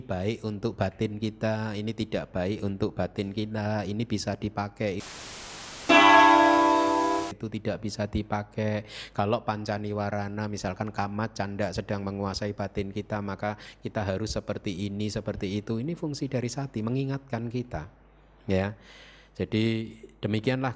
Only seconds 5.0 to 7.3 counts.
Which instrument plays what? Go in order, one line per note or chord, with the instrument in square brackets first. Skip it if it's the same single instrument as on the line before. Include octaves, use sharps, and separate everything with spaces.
[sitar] G2 E4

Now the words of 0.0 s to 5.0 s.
baik untuk batin kita, ini tidak baik untuk batin kita, ini bisa dipakai,